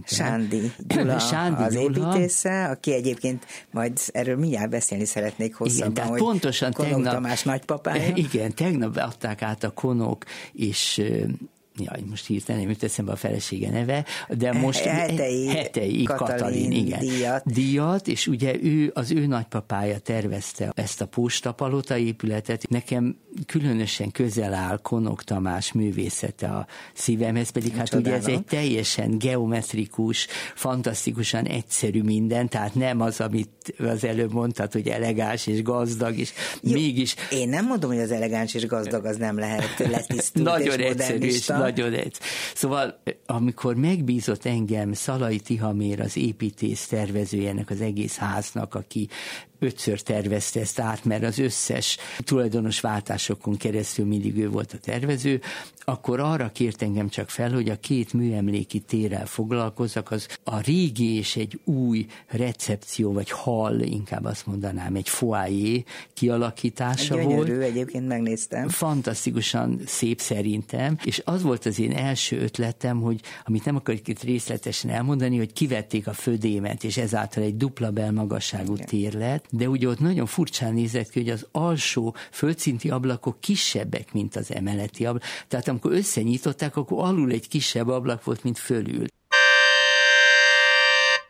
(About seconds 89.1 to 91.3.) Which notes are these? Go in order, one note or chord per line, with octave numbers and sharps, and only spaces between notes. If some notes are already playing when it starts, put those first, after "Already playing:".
C5 D5 A#5 G6